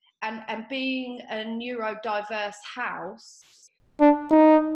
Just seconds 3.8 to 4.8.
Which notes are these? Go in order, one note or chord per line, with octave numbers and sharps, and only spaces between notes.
D4
D#4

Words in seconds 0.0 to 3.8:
and and being a neurodiverse house,